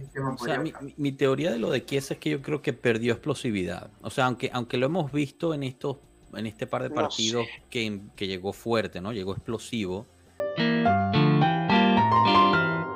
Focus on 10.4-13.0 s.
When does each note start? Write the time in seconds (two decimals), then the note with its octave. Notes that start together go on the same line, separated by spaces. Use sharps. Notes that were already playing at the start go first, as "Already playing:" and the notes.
Already playing: D5
10.58 E3 A#3
10.85 G2 F5
11.14 D3 F3 A3
11.41 E3 G5
11.69 G3 A#3 F4 A5
11.97 A2 A#5
12.12 C6
12.16 A#5
12.25 G3 D4 F4
12.35 C6
12.53 E3 F6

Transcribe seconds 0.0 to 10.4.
sistema podría o sea, mi, teoría de lo de Kiesa es que yo creo que perdió explosividad. O sea, aunque, aunque lo hemos visto en estos en este par de partidos que, llegó fuerte, ¿no? Llegó explosivo.